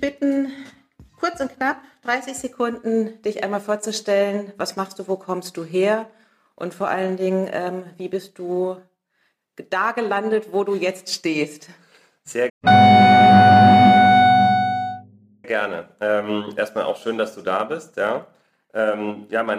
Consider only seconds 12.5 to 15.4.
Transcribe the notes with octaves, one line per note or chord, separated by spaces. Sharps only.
G#2 B2 G3 F#5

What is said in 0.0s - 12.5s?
bitten, kurz und knapp, 30 Sekunden, dich einmal vorzustellen. Was machst du, wo kommst du her? Und vor allen Dingen, ähm, wie bist du da gelandet, wo du jetzt stehst? Sehr